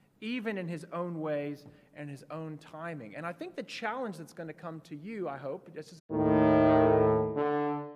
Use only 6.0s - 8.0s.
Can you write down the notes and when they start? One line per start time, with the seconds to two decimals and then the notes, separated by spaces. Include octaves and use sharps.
6.11 D#2 A2 D#3
7.36 D3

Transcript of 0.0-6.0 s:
even in his own ways and his own timing. And I think the challenge that's going to come to you, I hope, just as